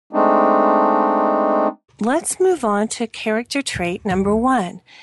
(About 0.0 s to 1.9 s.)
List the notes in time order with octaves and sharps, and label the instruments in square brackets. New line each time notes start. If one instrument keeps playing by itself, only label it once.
[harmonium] G#3 A3 C4 D4 D#4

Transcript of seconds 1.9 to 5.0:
let's move on to character trait number one.